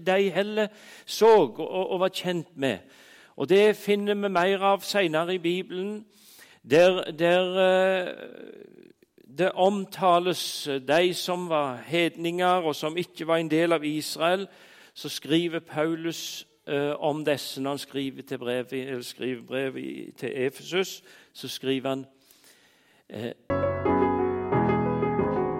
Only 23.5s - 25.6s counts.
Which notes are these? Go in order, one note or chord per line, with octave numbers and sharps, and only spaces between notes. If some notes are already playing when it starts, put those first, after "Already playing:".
Already playing: F#1 F#2 F#3 B3 C#5 E5
C#5
F#2 F#3 B3 G#4
G#4
F#4
E2 B2 G#3 G#4
G#4
B4
G#4
G#1 G#2 G#3 B3 G#4
F#4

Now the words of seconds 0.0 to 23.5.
de heller så og, og var kjent med. Og Det finner vi mer av senere i Bibelen, der, der eh, det omtales de som var hedninger og som ikke var en del av Israel. Så skriver Paulus eh, om disse når han skriver, til brev, skriver brev til Efesus. Så skriver han eh,